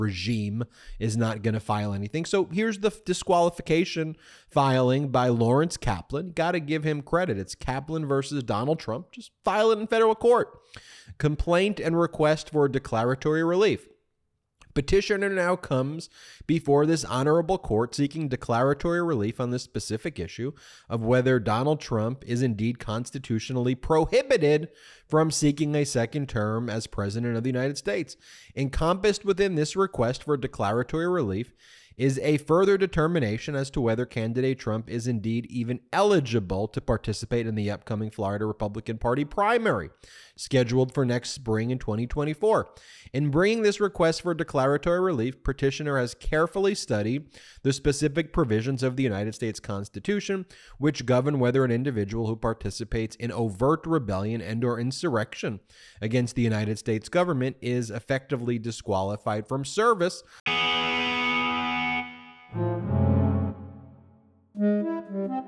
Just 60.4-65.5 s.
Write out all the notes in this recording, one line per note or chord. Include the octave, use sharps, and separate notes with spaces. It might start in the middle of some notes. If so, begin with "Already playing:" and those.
B3 G#4
A2 F3
F#2 C3 G#3 A3 C#4
G#3
E4
G3
C4